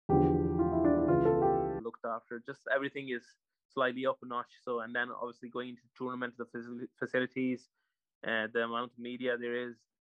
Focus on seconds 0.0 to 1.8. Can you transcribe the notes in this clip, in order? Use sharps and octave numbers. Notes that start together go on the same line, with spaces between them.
E2 D3 F3 G4
F4
E4
D4
E4
C#2 C#3 E3 F4
A4
G4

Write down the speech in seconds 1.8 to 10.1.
looked after. Just everything is slightly up a notch. So, and then obviously going into the tournament, the facilities, uh, the amount of media there is,